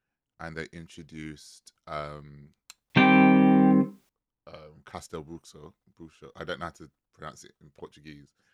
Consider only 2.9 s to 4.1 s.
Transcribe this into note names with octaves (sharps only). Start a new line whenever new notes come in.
D#3 G3 C4 G4 G5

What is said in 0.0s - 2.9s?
and they introduced um